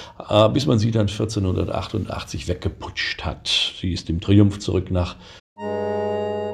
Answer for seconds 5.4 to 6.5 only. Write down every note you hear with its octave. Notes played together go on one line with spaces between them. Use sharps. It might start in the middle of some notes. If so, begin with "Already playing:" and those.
G2 G#3 A#5